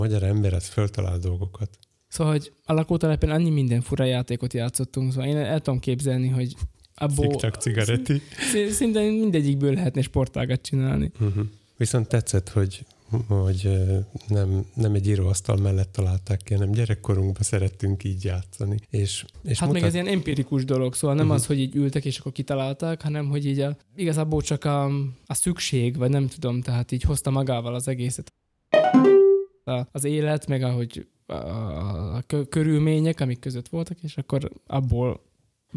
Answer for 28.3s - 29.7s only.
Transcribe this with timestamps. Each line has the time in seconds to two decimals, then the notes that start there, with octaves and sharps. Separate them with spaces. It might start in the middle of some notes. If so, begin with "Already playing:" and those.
28.74 D#5
28.84 F#5
28.94 C4
29.04 G4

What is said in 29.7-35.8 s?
a, az élet, meg ahogy a, a körülmények, amik között voltak, és akkor abból